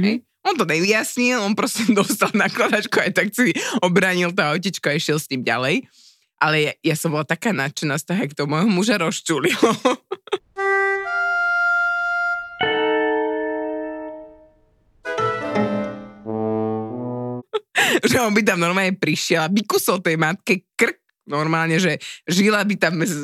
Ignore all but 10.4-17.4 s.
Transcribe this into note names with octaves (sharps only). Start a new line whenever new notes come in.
G4
F5
D#4 A4 F#5
E4 G#4 B4
A4 B4 E5
A2 C4 D4
G#3
A2
B2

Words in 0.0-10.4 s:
Hej? On to nevyjasnil, on proste dostal nakladačku aj tak si obránil to autičko a išiel s tým ďalej. Ale ja, ja som bola taká nadšená z toho, to môjho muža rozčulilo.